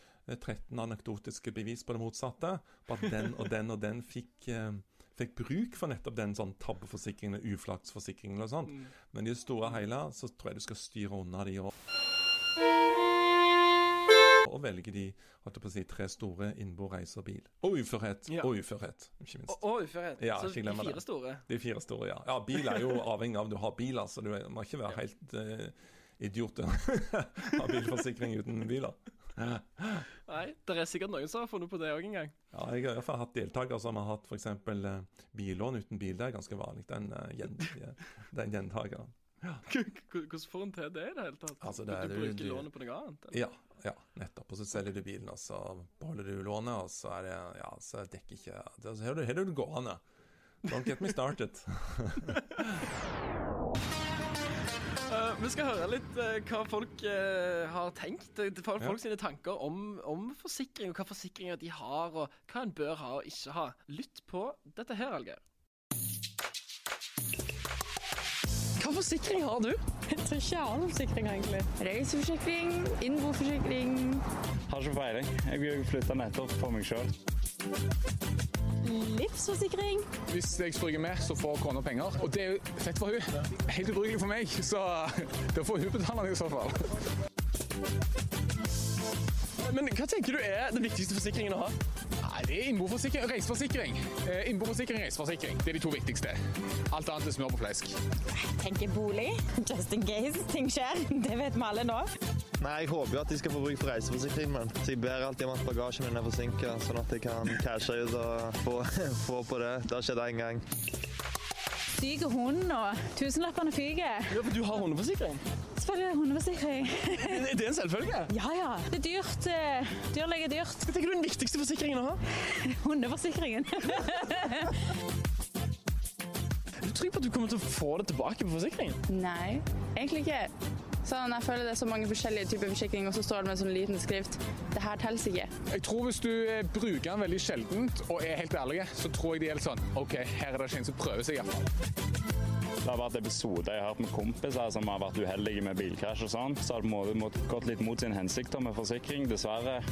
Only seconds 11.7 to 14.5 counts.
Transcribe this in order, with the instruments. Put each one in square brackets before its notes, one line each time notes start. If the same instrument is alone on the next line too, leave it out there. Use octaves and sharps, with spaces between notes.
[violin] F6
E4 A#4
F4
[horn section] A4 C5